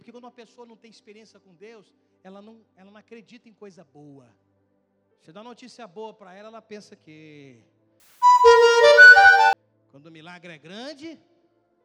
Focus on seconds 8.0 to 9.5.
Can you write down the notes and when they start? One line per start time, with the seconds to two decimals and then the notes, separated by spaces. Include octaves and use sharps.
8.22 B5
8.44 A#4
8.60 A#4
8.82 D5
8.97 F#6
9.15 G5
9.38 A5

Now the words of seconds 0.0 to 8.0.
Porque quando uma pessoa não tem experiência com Deus, ela não, ela não acredita em coisa boa. Você dá notícia boa para ela, ela pensa que